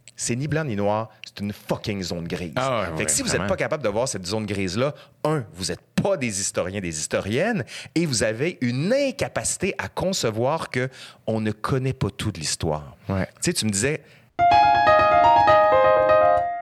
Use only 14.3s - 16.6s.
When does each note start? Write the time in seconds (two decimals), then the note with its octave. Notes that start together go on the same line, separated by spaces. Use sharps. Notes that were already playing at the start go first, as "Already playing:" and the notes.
14.39 F5
14.51 G#5
14.63 F5
14.75 G#5
14.87 D#5
14.99 D#5
15.11 F5
15.24 A#5
15.36 G#5
15.47 D#5
15.72 C5
15.84 D#5
15.97 C5
16.09 D#5
16.21 F5